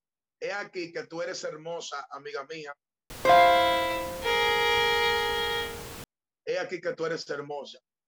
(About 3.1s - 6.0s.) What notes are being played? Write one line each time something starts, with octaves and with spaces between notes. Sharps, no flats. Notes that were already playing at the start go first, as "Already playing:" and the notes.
E4 C5 F5
G#4 A#4